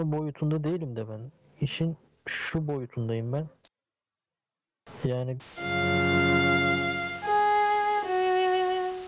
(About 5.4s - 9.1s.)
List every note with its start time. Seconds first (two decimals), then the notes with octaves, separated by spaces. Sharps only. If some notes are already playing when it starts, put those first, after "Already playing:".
5.60 F#2 C#3 F3 F5
7.23 G#4
8.05 F#4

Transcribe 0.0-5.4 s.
o boyutunda değilim de ben. İşin şu boyutundayım ben. Yani